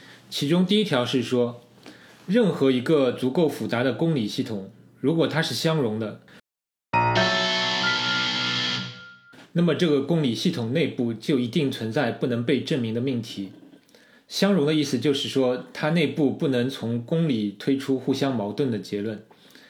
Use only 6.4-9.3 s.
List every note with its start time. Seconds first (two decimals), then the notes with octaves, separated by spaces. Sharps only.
6.93 A#1 A#5 D#7
7.16 B1 F#3 A4 E5 G6
7.83 F6 B6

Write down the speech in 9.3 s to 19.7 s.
那么这个公理系统内部就一定存在不能被证明的命题。相容的意思就是说，它内部不能从公理推出互相矛盾的结论。